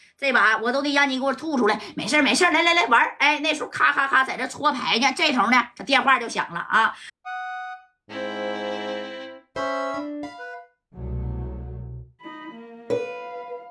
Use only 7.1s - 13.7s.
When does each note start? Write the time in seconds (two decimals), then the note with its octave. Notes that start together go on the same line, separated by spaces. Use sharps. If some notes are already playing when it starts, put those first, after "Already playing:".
7.26 F#5 D#6
8.09 G#2 C4 E4
9.56 C#4 C5 E5 B5
9.94 D4
10.23 F5 B5
10.39 B4
10.94 C2 B2 F#3 A3
12.21 D#4 B5
12.52 A#3
12.90 B4 F5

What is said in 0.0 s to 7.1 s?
这把我都得让你给我吐出来，没事没事来来来玩哎，那时候咔咔咔在这搓牌呢，这头呢这电话就响了啊！